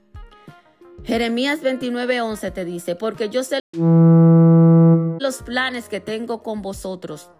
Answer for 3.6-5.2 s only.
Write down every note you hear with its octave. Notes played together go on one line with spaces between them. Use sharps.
E3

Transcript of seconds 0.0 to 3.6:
Jeremías 29:11 te dice, porque yo sé